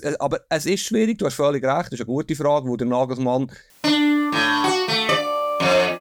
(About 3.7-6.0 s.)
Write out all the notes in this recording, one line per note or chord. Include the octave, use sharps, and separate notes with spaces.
D4
A2
F#4
A3
D5
F2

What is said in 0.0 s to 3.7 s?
Äh, aber es ist schwierig, du hast völlig recht, das ist eine gute Frage, wo der Nagelsmann